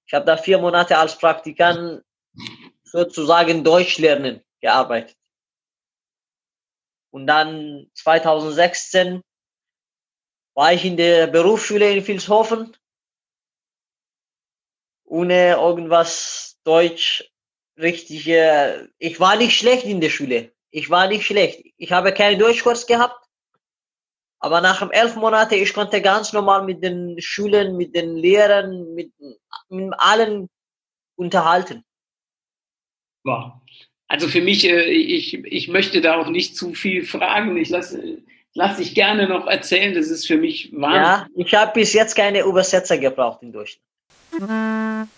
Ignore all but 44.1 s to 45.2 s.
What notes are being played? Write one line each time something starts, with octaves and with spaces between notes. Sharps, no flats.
E4
G3
A3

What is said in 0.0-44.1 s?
Ich habe da vier Monate als Praktikant sozusagen Deutsch lernen gearbeitet. Und dann 2016 war ich in der Berufsschule in Vilshofen ohne irgendwas Deutsch richtig. Äh, ich war nicht schlecht in der Schule. Ich war nicht schlecht. Ich habe keinen Deutschkurs gehabt. Aber nach elf Monaten, ich konnte ganz normal mit den Schülern, mit den Lehrern, mit, mit allen unterhalten. Wow. Also für mich, äh, ich, ich möchte da auch nicht zu viel fragen. Ich lasse, lass dich gerne noch erzählen. Das ist für mich Wahnsinn. Ja, ich habe bis jetzt keine Übersetzer gebraucht in Deutschland.